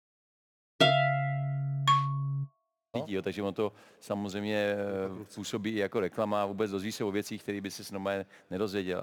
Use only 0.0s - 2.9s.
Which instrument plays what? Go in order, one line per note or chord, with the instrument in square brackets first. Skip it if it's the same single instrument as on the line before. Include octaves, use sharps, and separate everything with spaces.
[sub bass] C#3 [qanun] E5 F5
[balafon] C#6